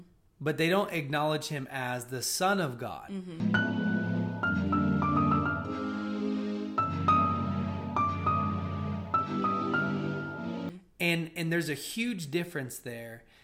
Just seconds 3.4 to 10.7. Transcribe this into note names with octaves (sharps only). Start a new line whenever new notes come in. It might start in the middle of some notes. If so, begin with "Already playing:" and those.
Already playing: A2 F3 G#3 B3
F#6
F2 D3 G3 A#3 D4 F6
E6
D6
D#6
E6
F6
G#3 C4 D#4 G#4 C5
F#2 C#3 E3 G3 A#3 E6
D#6
F#2 D3 F3 G#3 D6
D#6
D3 G3 B3 E4 G4 E6
D#6
F6
F3 A#3 C#4 E4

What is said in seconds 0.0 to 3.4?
but they don't acknowledge him as the son of God.